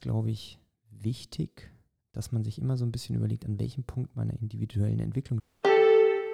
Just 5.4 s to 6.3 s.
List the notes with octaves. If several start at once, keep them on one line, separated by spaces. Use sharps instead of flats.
G4 A4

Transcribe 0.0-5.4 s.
glaube ich, wichtig, dass man sich immer so ein bisschen überlegt, an welchem Punkt meiner individuellen Entwicklung